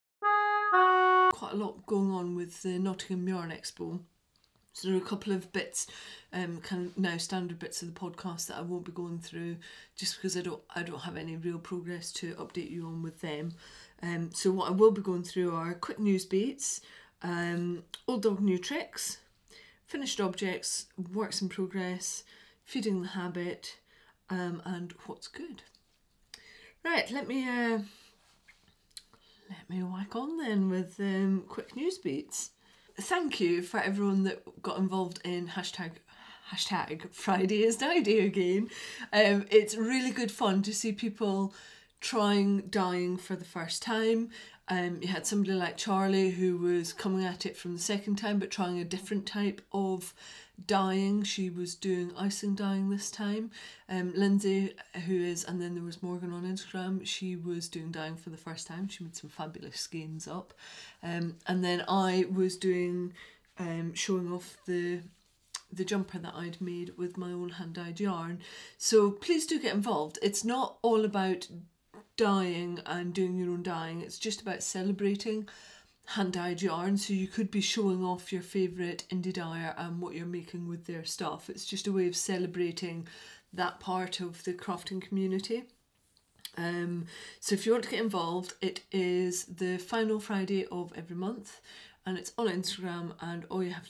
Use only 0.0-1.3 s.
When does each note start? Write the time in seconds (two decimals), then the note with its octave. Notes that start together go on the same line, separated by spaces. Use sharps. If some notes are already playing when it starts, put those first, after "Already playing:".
0.24 G#4
0.73 F#4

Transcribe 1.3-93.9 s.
quite a lot going on with the Nottingham Yarn Expo. So there are a couple of bits, um, kind of now standard bits of the podcast that I won't be going through, just because I don't I don't have any real progress to update you on with them. Um, so what I will be going through are quick news beats, um, old dog new tricks, finished objects, works in progress, feeding the habit, um, and what's good. Right, let me uh, let me whack on then with um, quick news beats. Thank you for everyone that got involved in hashtag hashtag Friday is Dye Day again. Um, it's really good fun to see people trying dyeing for the first time. Um, you had somebody like Charlie who was coming at it from the second time but trying a different type of dyeing. She was doing icing dyeing this time. Um, Lindsay, who is, and then there was Morgan on Instagram, she was doing dyeing for the first time. She made some fabulous skeins up. Um, and then I was doing, um, showing off the the jumper that I'd made with my own hand dyed yarn. So please do get involved. It's not all about dyeing and doing your own dyeing, it's just about celebrating hand dyed yarn. So you could be showing off your favourite indie dyer and what you're making with their stuff. It's just a way of celebrating that part of the crafting community. Um, so if you want to get involved, it is the final Friday of every month and it's on Instagram and all you have